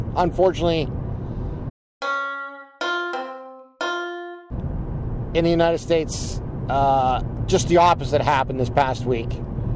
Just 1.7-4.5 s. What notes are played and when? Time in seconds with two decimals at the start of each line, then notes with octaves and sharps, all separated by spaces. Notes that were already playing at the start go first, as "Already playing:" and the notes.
2.02 C#4
2.81 F4
3.13 C4
3.81 F4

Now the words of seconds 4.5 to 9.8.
in the United States, uh, just the opposite happened this past week.